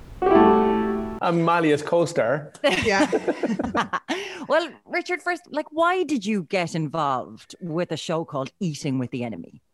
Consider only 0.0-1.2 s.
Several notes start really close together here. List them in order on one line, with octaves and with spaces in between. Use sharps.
F#4 G4 E4 A3 G3